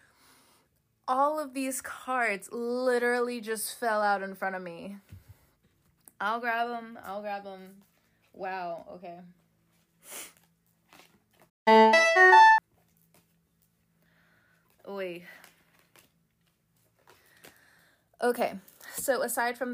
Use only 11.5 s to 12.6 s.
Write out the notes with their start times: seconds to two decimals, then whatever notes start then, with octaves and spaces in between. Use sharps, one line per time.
11.67 A3
11.93 E5
12.16 F#4
12.32 A5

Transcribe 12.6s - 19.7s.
Oi. Okay, so aside from